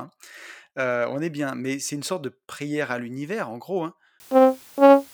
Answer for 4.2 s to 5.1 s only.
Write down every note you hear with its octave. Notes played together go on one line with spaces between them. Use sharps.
C4
C#4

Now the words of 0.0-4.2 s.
hein. Euh, on est bien, mais c'est une sorte de prière à l'univers, en gros, hein,